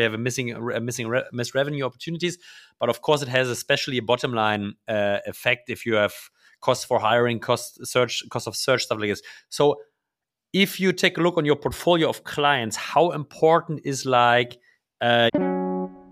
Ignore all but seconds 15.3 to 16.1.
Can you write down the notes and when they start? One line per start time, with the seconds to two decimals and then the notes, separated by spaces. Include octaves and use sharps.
15.34 D4
15.38 F#3
15.41 C#4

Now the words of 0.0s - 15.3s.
have a missing a missing re- missed revenue opportunities. But of course it has especially a bottom line uh, effect if you have costs for hiring cost search cost of search stuff like this. So if you take a look on your portfolio of clients how important is like uh,